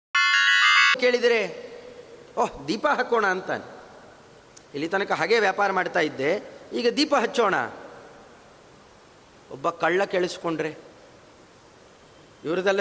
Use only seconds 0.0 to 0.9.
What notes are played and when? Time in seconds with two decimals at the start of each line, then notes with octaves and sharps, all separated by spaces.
0.15 C#6 F6 F#6 A6 C7 F#7
0.33 F6 F#6 G#6 A#6 F7
0.47 F#6 G#6 A#6 B6 F#7
0.62 D6 D#6 G6 G#6 C7 F#7
0.76 C#6 F#6 G#6 B6 C#7 E7